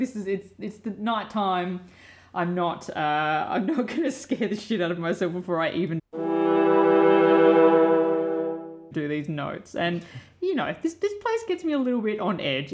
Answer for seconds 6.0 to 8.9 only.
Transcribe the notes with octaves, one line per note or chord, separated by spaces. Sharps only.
E3 G3